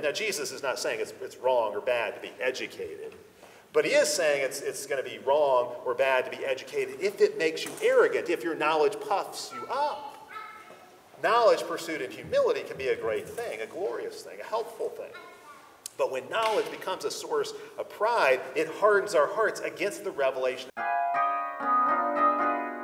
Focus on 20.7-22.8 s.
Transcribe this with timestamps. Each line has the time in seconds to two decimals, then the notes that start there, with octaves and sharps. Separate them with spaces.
20.77 G4 B4 F5 G#5
21.14 G4 C#5 D#5
21.60 B3 C#4
21.86 D4 D#4 F4
22.15 D4 G#4 D#5 E5
22.39 F4 F#4 G#4 B4